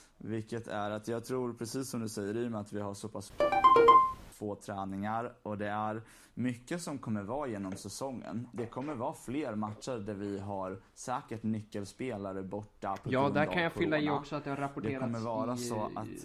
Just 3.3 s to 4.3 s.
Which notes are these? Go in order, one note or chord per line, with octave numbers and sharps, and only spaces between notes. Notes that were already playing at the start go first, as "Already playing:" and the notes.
D5
G5
C6
A#4
C6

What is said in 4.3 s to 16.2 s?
få träningar och det är mycket som kommer vara genom säsongen. Det kommer vara fler matcher där vi har säkert nyckelspelare borta på Ja, där kan jag fylla i också att det har rapporterats det vara i, så att...